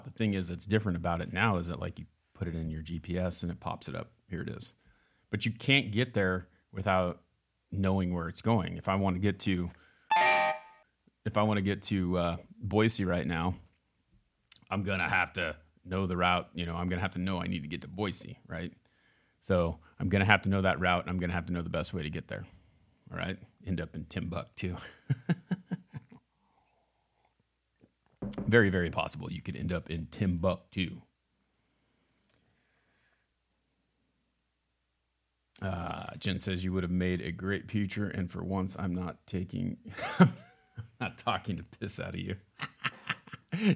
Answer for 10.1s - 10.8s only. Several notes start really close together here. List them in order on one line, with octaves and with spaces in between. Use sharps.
A5 F5 D#5 G5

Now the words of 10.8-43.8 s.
if I want to get to uh, Boise right now, I'm gonna have to know the route. You know, I'm gonna have to know I need to get to Boise, right? So I'm gonna have to know that route. I'm gonna have to know the best way to get there. All right, end up in Timbuktu. very, very possible you could end up in Timbuktu. Uh, Jen says you would have made a great future, and for once, I'm not taking, I'm not talking to piss out of you.